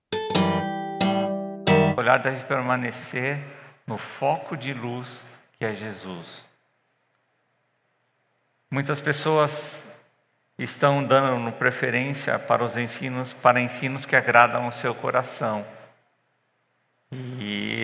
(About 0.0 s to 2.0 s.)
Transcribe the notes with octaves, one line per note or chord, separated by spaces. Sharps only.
A4
A4
F#2 E3 G3 G4
A2 G3
F#2 D#3 G3 E5